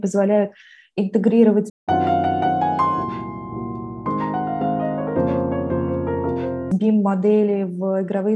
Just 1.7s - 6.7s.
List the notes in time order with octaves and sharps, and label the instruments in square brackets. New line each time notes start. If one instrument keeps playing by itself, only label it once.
[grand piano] F#2 D#3 F#3 C4 F4 [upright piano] F#5
[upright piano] F5
F#5
[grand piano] F#2 D#3 F#3 C4 F4 [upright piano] F#5
[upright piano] G#5
C6
[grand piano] C2 A#2 F#3
C2 A#2 F#3
[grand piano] D#3 G#3 C4 [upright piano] C6
[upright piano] A#5
F#5
F5
[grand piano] D#3 G#3 C4 [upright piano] F5
[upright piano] D#5
C#5
A#4
[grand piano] F2 C#3 F3 A#3 [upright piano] C5
[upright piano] C#5
C5
C#5
[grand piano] F2 C#3 F3 A#3 [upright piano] C5
[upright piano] C5
A#4
[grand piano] C3 F3 C4 F4 [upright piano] A#4
[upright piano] C5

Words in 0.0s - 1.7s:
позволяют интегрировать